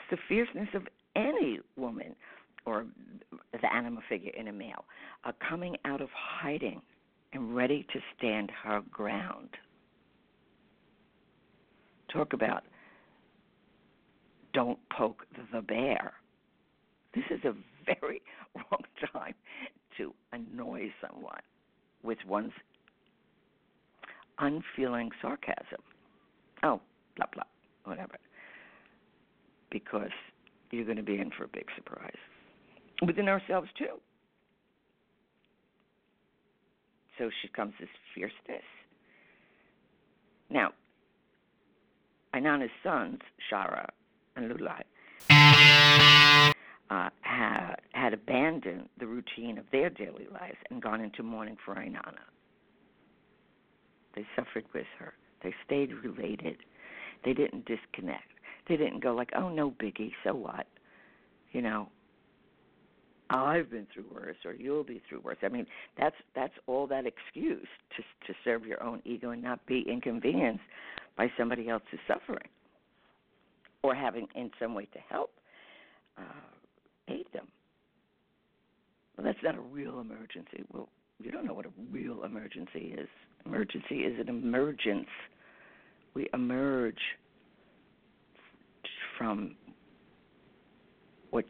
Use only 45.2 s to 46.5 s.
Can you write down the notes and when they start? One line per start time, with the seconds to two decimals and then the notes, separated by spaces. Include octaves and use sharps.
45.31 D3
45.54 D3
46.00 D3